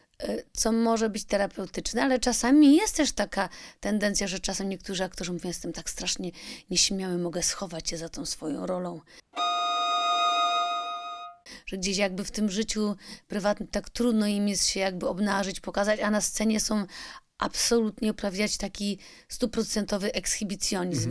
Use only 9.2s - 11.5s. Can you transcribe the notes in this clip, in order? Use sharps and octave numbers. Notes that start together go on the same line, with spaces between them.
F5 D#6